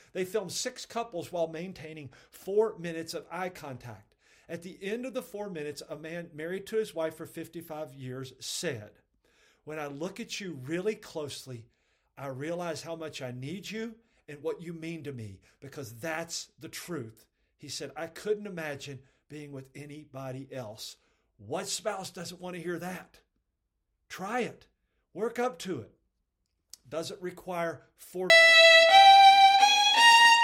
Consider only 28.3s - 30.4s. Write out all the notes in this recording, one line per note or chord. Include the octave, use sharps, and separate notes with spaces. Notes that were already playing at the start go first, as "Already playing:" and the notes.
Already playing: E5
G5
G#5
A#5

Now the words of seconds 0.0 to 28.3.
they filmed six couples while maintaining four minutes of eye contact. At the end of the four minutes, a man married to his wife for 55 years said, When I look at you really closely, I realize how much I need you and what you mean to me because that's the truth. He said, I couldn't imagine being with anybody else. What spouse doesn't want to hear that? Try it. Work up to it doesn't require four